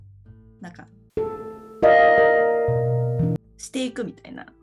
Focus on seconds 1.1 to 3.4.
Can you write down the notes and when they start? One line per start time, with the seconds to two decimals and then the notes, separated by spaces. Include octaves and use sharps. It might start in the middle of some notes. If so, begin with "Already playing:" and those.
1.17 A4
1.83 A#4 D5 D#5 F5
2.18 A#4
2.68 B2
3.19 E3 D4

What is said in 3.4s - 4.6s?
していくみたいな。